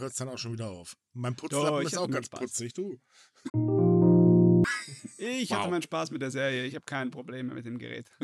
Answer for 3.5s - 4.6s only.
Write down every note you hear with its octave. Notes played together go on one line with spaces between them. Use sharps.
A#2 D#4
G4
F3 F4
F3 D#4
A#2